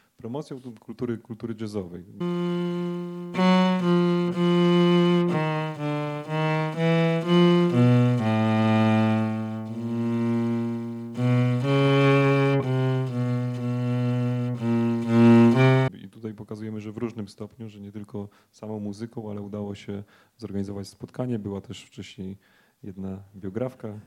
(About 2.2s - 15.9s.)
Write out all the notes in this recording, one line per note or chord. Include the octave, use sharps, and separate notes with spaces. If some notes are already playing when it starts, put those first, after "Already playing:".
Already playing: F3
F#3
F3
F3
D#3
D3
D#3
E3
F3
B2
A2
A#2
B2
C#3
C3
B2
B2
A#2
A#2
C3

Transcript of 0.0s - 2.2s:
promocją kultury, kultury jazzowej.